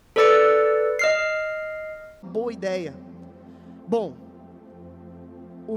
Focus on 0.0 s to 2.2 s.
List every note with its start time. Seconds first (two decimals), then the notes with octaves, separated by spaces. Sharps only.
0.16 A4 B4 D5 E6 A6 C#7
0.99 D#5 F6 C7